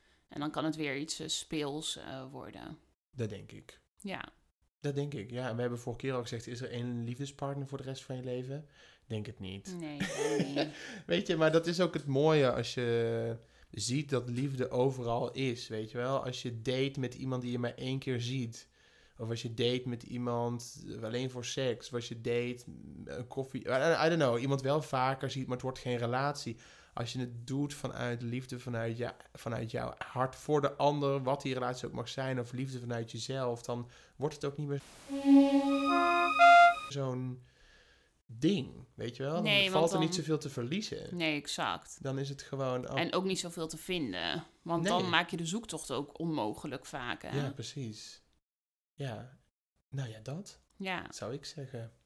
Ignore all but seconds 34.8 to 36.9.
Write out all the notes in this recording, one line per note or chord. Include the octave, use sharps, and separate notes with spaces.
C#4
D#6
F4
F5